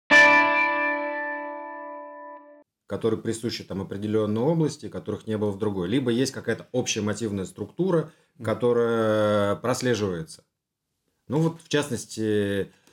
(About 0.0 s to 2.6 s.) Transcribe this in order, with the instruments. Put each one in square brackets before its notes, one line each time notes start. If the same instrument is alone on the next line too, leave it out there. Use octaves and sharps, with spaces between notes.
[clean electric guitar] D4 E4 D5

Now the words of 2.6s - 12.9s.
которые присущи там определенной области, которых не было в другой? Либо есть какая-то общая мотивная структура, которая прослеживается. Ну вот, в частности,